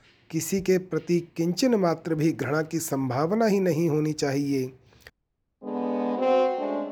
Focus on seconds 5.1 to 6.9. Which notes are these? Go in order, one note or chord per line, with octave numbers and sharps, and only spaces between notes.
D3 G#3 B3
C4 F#4
G#3 A3 C#4 D4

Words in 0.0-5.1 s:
किसी के प्रति किंचन मात्र भी घृणा की संभावना ही नहीं होनी चाहिए।